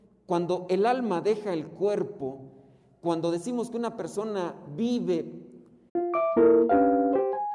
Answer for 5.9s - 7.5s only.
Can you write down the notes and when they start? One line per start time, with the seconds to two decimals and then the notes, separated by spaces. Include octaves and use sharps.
5.95 F4
6.14 E5 D6
6.36 A#3 E4 F4 A4 A#4
6.69 C#4 D4 G4 B4 F5
7.13 G4 C5
7.33 G#5